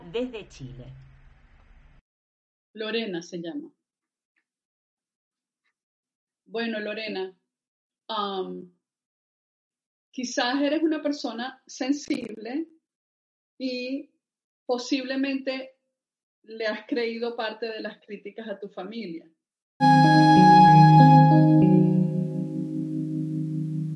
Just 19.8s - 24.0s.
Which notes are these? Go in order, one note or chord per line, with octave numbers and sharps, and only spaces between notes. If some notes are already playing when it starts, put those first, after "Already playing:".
Already playing: D#3 F#3 C4 G#5
D#4
F#3
D#3
C4
D#4
F#3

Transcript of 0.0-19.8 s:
desde Chile. Lorena se llama. Bueno, Lorena, quizás eres una persona sensible y posiblemente le has creído parte de las críticas a tu familia.